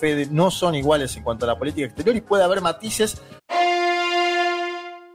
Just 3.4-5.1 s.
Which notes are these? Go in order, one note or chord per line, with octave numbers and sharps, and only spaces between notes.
F4 F5